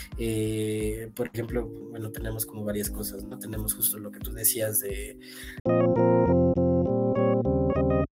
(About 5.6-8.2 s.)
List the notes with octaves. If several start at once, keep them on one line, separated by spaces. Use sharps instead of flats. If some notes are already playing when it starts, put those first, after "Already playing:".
A#2 F3 C4 D#5
C#5
A#2 F3 C4 A#4
F2 C3 F3 C4
F2 C3 F3 C4
A#2 G3 C4
A#2 G3 C4 C#5
D#2 C#3 G3 C4
C#5
D#2 C#3 G3 C4 D#5
D#5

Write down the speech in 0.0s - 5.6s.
Eh, por ejemplo, bueno, tenemos como varias cosas, ¿no? Tenemos justo lo que tú decías de,